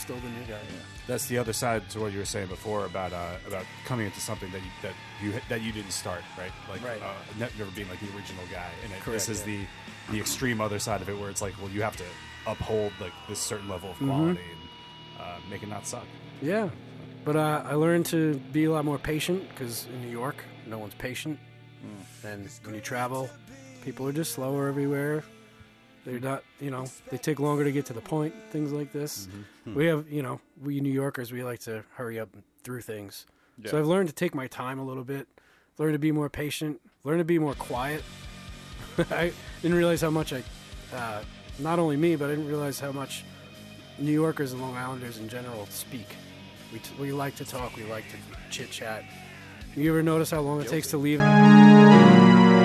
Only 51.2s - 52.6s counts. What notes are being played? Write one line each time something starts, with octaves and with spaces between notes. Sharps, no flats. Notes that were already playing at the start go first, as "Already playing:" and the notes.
Already playing: D3 G#3 G#5
A#5
A#2 F#3 A#3 B5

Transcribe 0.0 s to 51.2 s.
still the new guy. That's the other side to what you were saying before about uh, about coming into something that you, that you that you didn't start, right? Like Right. Uh, ne- never being like the original guy, and it, Correct, this is yeah. the the extreme other side of it, where it's like, well, you have to uphold like this certain level of Mm-hmm. quality and uh, make it not suck. Yeah, but uh, I learned to be a lot more patient because in New York, no one's patient, and when you travel, people are just slower everywhere. They're not, you know, they take longer to get to the point. Things like this. We have, you know, we New Yorkers, we like to hurry up through things. So I've learned to take my time a little bit, learn to be more patient, learn to be more quiet. I didn't realize how much I, uh, not only me, but I didn't realize how much New Yorkers and Long Islanders in general speak. We, t- we like to talk, we like to chit chat. You ever notice how long it takes to leave